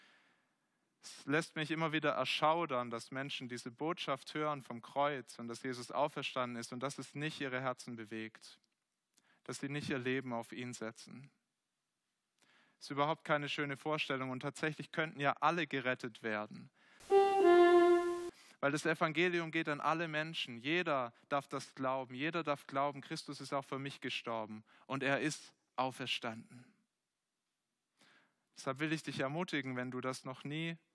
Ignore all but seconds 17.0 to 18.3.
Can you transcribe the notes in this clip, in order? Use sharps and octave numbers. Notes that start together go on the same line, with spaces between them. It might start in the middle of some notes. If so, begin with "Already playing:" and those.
G4
F4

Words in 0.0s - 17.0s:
Es lässt mich immer wieder erschaudern, dass Menschen diese Botschaft hören vom Kreuz und dass Jesus auferstanden ist und dass es nicht ihre Herzen bewegt, dass sie nicht ihr Leben auf ihn setzen. Ist überhaupt keine schöne Vorstellung und tatsächlich könnten ja alle gerettet werden.